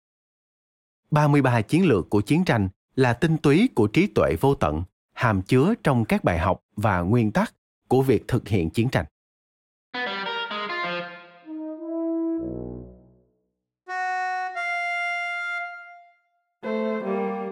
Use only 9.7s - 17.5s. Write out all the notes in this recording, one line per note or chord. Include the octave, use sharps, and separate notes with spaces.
B3
G3
A#4
G#3
F4
F3
D#4
E4
B1
F#4
F5
A3 C5
G3 A#3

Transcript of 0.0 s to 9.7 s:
33 chiến lược của chiến tranh là tinh túy của trí tuệ vô tận, hàm chứa trong các bài học và nguyên tắc của việc thực hiện chiến tranh.